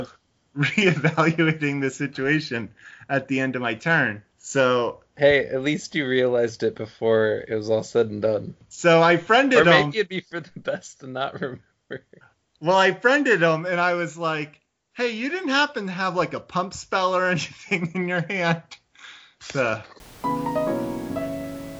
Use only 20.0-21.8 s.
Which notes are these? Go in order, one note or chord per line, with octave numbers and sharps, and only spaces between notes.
C#3 E3 B3 B5
A#5
D#5
B2 F#3 A#3 C#4 E4 C#5
F#2 C#3 E3
E5